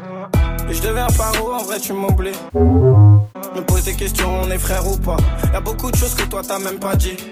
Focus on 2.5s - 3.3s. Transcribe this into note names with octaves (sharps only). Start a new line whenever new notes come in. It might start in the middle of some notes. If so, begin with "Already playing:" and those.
E2
F2
C3
G#2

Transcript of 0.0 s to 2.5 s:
Et je deviens paro, en vrai tu m'oublies.